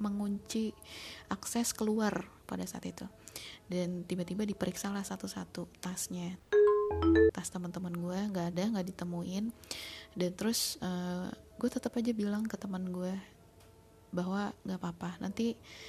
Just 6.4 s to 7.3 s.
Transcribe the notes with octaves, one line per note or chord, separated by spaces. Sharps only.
G#4
C6
E2
E4
A4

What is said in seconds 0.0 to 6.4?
mengunci akses keluar pada saat itu. Dan tiba-tiba diperiksa lah satu-satu tasnya.